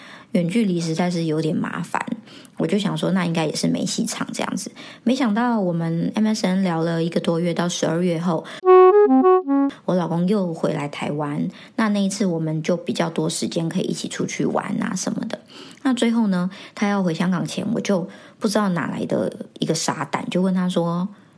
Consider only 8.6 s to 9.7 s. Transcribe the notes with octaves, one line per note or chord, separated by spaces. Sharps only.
F#4
G#4
C4
F#4
C#4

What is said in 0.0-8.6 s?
远距离实在是有点麻烦，我就想说，那应该也是没戏唱这样子。没想到我们 MSN 聊了一个多月，到十二月后，